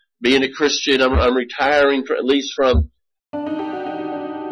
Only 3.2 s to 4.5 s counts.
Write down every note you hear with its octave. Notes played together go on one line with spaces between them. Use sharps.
D4
D#4
G4
F#4
D#4
D4